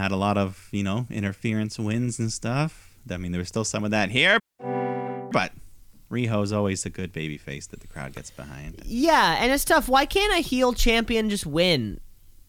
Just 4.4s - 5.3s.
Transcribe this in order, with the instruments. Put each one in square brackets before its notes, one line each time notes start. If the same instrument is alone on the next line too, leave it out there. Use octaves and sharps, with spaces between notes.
[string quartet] C3 G3 B3